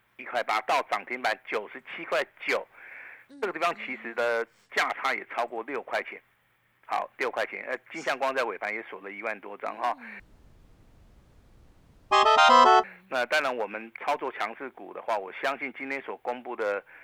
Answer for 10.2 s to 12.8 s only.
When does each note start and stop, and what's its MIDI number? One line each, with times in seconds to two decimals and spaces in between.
12.12 12.22 67
12.12 12.22 75
12.12 12.22 80
12.12 12.22 84
12.12 12.22 85
12.25 12.35 69
12.25 12.35 75
12.25 12.35 76
12.37 12.48 75
12.37 12.48 77
12.37 12.48 79
12.37 12.48 82
12.37 12.48 84
12.37 12.48 87
12.49 12.64 59
12.49 12.64 72
12.49 12.64 76
12.49 12.64 83
12.49 12.64 84
12.65 12.79 66
12.65 12.79 69
12.65 12.79 76